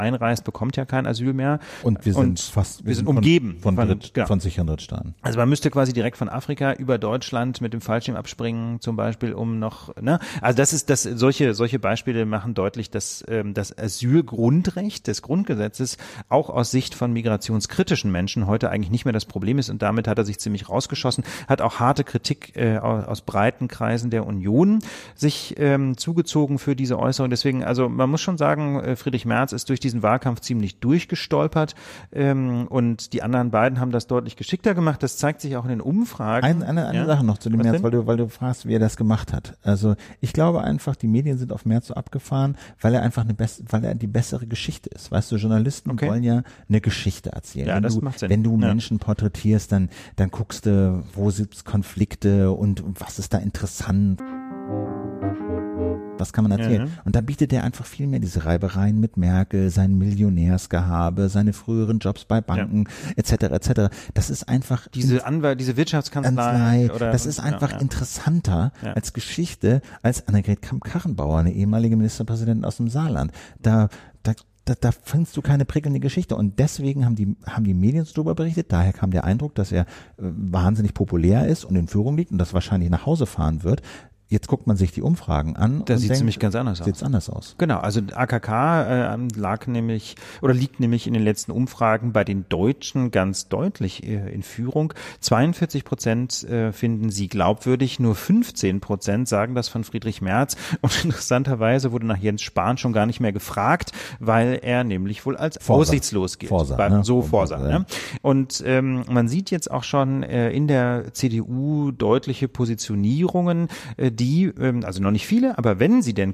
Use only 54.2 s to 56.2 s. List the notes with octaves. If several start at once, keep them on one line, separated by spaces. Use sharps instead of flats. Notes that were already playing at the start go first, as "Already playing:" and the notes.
Already playing: C4
C4
G3
G#2 G3
G#2
G#2
G2 D#4
G#3
F2
D#4
F2 G#3
G#3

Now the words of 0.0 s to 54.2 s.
einreist, bekommt ja kein Asyl mehr. Und wir sind fast wir sind umgeben von, von- Dritt, genau. von sicheren Drittstaaten. Also man müsste quasi direkt von Afrika über Deutschland mit dem Fallschirm abspringen, zum Beispiel, um noch, ne? Also das ist das, solche, solche Beispiele machen deutlich, dass ähm, das Asylgrundrecht des Grundgesetzes auch aus Sicht von migrationskritischen Menschen heute eigentlich nicht mehr das Problem ist und damit hat er sich ziemlich rausgeschossen, hat auch harte Kritik äh, aus, aus breiten Kreisen der Union sich ähm, zugezogen für diese Äußerung. Deswegen, also man muss schon sagen, äh, Friedrich Merz ist durch diesen Wahlkampf ziemlich durchgestolpert ähm, und die anderen beiden haben das deutlich geschickter gemacht. Das zeigt sich auch in den Umfragen. Ein, eine, eine Ja? Sache noch zu dem Was März, denn? weil du, weil du fragst, wie er das gemacht hat. Also ich glaube einfach, die Medien sind auf März so abgefahren, weil er einfach eine bess weil er die bessere Geschichte ist. Weißt du, Journalisten Okay. wollen ja eine Geschichte erzählen. Ja, wenn das du, macht Sinn. Wenn du Ja. Menschen porträtierst, dann, dann guckst du, wo gibt's Konflikte und was ist da interessant,